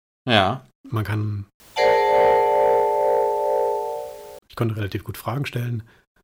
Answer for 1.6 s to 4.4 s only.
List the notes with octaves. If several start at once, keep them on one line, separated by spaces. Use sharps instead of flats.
G#4 A#4 C5 D5 F#5 A5